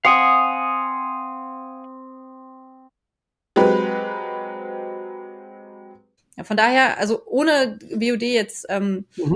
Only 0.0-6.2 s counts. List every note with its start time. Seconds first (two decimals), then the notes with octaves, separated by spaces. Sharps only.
0.05 C4 F5 F#5 G#5 D#6
3.56 F#3 G#3 C4 G4 B4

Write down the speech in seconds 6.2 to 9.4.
ja, von daher, also ohne BOD jetzt, ähm, mhm.